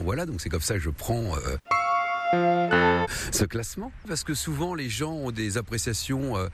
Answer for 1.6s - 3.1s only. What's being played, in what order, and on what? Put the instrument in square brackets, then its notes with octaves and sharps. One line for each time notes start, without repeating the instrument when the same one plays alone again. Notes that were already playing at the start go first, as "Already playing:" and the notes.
[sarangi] F5 [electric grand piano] C#6 E6 C7
[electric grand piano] F3
[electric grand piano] F2 F#6 [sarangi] A4